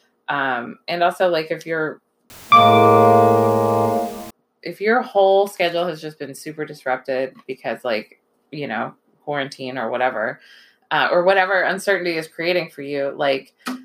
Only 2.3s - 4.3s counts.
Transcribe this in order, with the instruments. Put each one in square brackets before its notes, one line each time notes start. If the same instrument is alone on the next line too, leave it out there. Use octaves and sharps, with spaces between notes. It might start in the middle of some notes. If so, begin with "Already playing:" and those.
[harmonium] A2 G#3 A#3 [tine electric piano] D6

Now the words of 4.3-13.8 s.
if your whole schedule has just been super disrupted because like, you know, quarantine or whatever, uh, or whatever uncertainty is creating for you, like